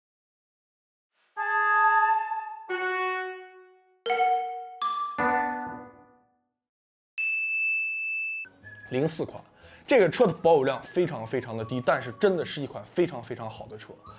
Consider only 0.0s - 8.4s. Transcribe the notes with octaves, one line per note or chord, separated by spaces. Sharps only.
G#4 A5
F#4
A#4 F#5
D6
B3 D4
E7